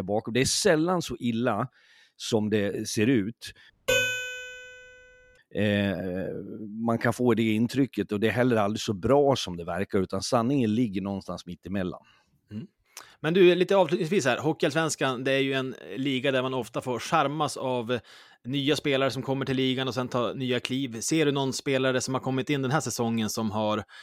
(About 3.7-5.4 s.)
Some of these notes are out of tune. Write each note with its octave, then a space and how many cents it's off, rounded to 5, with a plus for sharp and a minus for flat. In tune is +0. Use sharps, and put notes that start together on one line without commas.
B4 +30